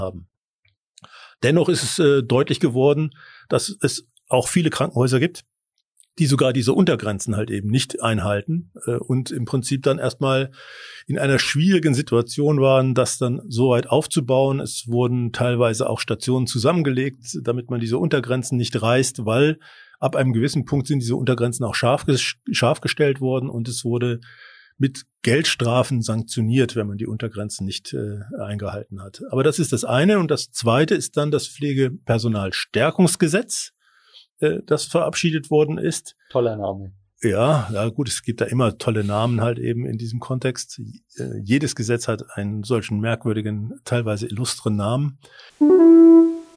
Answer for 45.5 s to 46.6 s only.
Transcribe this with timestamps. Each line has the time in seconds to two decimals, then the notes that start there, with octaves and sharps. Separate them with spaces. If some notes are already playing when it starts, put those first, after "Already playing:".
45.61 D4
45.70 F#4
45.79 E4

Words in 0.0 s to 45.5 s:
haben. Dennoch ist es deutlich geworden, dass es auch viele Krankenhäuser gibt, die sogar diese Untergrenzen halt eben nicht einhalten äh, und im Prinzip dann erstmal in einer schwierigen Situation waren, das dann so weit aufzubauen. Es wurden teilweise auch Stationen zusammengelegt, damit man diese Untergrenzen nicht reißt, weil ab einem gewissen Punkt sind diese Untergrenzen auch scharf, scharf gestellt worden und es wurde mit Geldstrafen sanktioniert, wenn man die Untergrenzen nicht äh, eingehalten hat. Aber das ist das eine. Und das zweite ist dann das Pflegepersonalstärkungsgesetz äh, das verabschiedet worden ist. Toller Name. Ja, ja gut, es gibt da immer tolle Namen halt eben in diesem Kontext. Äh, jedes Gesetz hat einen solchen merkwürdigen, teilweise illustren Namen.